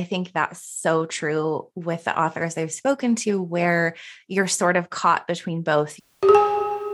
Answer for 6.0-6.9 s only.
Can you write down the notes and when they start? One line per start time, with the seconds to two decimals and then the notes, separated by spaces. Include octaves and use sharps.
6.23 G4
6.29 G#4
6.35 G#5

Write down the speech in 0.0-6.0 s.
think that's so true with the authors I've spoken to, where you're sort of caught between both.